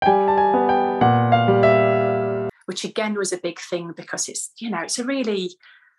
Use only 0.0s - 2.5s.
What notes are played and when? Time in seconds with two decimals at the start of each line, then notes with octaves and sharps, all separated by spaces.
0.02 G5
0.06 G3 G#5
0.28 A5
0.38 G#5
0.54 B3
0.69 G5
1.01 A#2 F#5
1.32 F5
1.48 G3
1.63 E5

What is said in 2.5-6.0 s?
which again was a big thing because it's you know it's a really